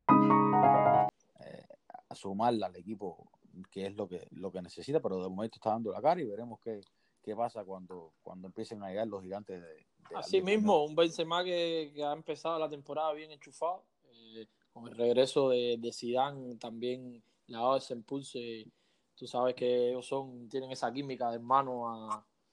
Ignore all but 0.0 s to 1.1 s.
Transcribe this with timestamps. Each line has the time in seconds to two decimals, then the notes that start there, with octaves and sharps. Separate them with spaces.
0.09 C#3 G#3 D#4 B5 D#6
0.30 A#5 C#6
0.53 F#5 A#5
0.63 F5 G#5
0.74 D#5
0.86 F5
0.94 F#5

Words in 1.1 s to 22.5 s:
eh, sumarla al equipo, que es lo que, lo que necesita, pero de momento está dando la cara y veremos qué, qué pasa cuando, cuando empiecen a llegar los gigantes de, Así mismo, un Benzema que, que, ha empezado la temporada bien enchufado, eh, con el regreso de, de Zidane también le ha dado ese impulso. tú sabes que ellos son, tienen esa química de hermano a,